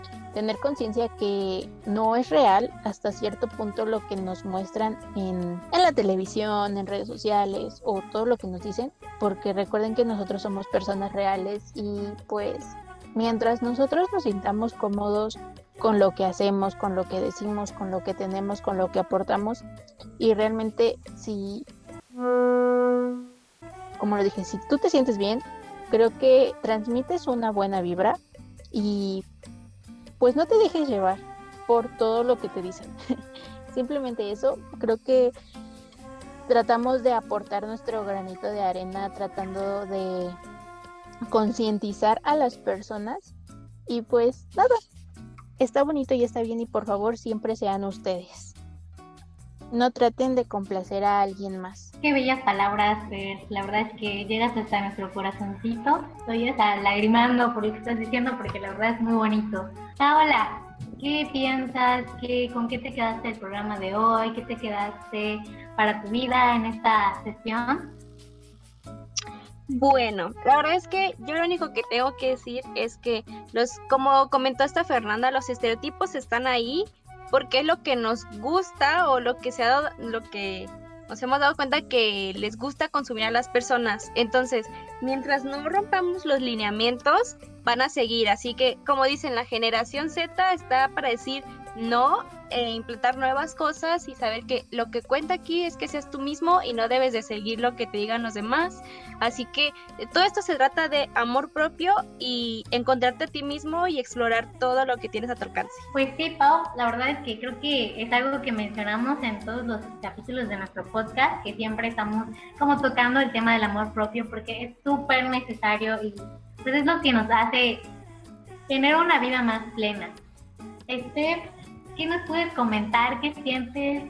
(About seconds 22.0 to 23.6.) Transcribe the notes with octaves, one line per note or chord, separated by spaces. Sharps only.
B3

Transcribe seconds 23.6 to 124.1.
como lo dije, si tú te sientes bien, creo que transmites una buena vibra y pues no te dejes llevar por todo lo que te dicen. Simplemente eso, creo que tratamos de aportar nuestro granito de arena tratando de concientizar a las personas y pues nada, está bonito y está bien y por favor siempre sean ustedes. No traten de complacer a alguien más. Qué bellas palabras, Fer. La verdad es que llegas hasta nuestro corazoncito. Estoy hasta lagrimando por lo que estás diciendo porque la verdad es muy bonito. hola, ¿qué piensas? ¿Qué, ¿Con qué te quedaste el programa de hoy? ¿Qué te quedaste para tu vida en esta sesión? Bueno, la verdad es que yo lo único que tengo que decir es que los, como comentó esta Fernanda, los estereotipos están ahí porque es lo que nos gusta o lo que se ha dado, lo que nos hemos dado cuenta que les gusta consumir a las personas. Entonces, mientras no rompamos los lineamientos, van a seguir. Así que, como dicen, la generación Z está para decir no, e implantar nuevas cosas y saber que lo que cuenta aquí es que seas tú mismo y no debes de seguir lo que te digan los demás. Así que eh, todo esto se trata de amor propio y encontrarte a ti mismo y explorar todo lo que tienes a tu. Pues sí, Pau, la verdad es que creo que es algo que mencionamos en todos los capítulos de nuestro podcast, que siempre estamos como tocando el tema del amor propio porque es súper necesario y pues es lo que nos hace tener una vida más plena. Este, ¿qué nos puedes comentar? ¿Qué sientes?